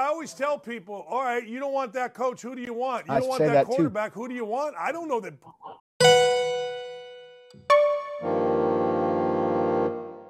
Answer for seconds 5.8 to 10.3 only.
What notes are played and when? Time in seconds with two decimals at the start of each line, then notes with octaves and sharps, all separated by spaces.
6.01 B4 F#5
7.70 D5 C#6
8.22 G2 D#3 F3 A#3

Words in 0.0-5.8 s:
I always tell people, all right, you don't want that coach. Who do you want? You I don't want that, that too. quarterback. Who do you want? I don't know that.